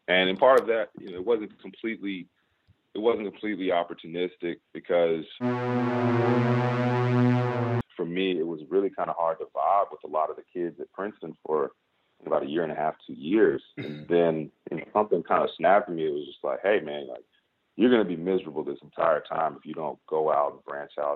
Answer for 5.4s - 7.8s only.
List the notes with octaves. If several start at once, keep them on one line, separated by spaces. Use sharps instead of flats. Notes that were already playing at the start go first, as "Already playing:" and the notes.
Already playing: B2
A#2
B2
A#2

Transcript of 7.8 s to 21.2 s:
for me it was really kind of hard to vibe with a lot of the kids at Princeton for about a year and a half, two years, and then you know, something kind of snapped me. It was just like, hey man, like you're gonna be miserable this entire time if you don't go out and branch out